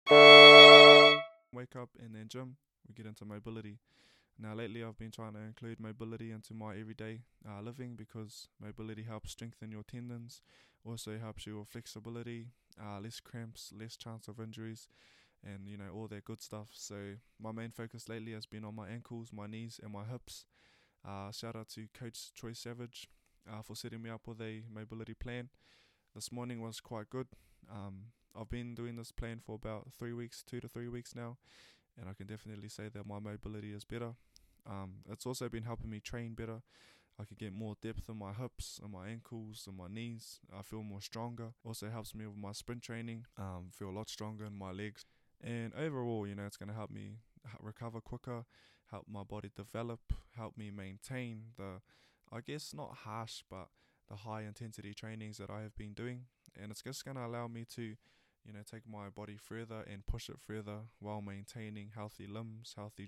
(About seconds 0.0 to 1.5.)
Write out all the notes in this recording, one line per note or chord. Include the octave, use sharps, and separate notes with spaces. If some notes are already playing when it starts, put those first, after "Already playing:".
D3 E5 C#6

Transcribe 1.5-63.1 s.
wake up and then gym, we get into mobility. Now lately I've been trying to include mobility into my everyday uh, living because mobility helps strengthen your tendons, also helps you with flexibility, uh, less cramps, less chance of injuries, and you know all that good stuff. So my main focus lately has been on my ankles, my knees, and my hips. Uh, shout out to Coach Troy Savage uh, for setting me up with a mobility plan. This morning was quite good. Um, I've been doing this plan for about three weeks, two to three weeks now, and I can definitely say that my mobility is better. Um, it's also been helping me train better. I can get more depth in my hips and my ankles and my knees. I feel more stronger. Also helps me with my sprint training. Um, feel a lot stronger in my legs. And overall, you know, it's going to help me recover quicker, help my body develop, help me maintain the, I guess, not harsh, but the high intensity trainings that I have been doing. And it's just going to allow me to, you know, take my body further and push it further while maintaining healthy limbs, healthy